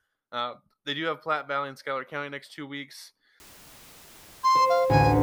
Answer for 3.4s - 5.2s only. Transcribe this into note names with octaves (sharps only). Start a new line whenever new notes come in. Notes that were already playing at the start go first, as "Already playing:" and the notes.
C6
C5
F5
A1 D2 G#5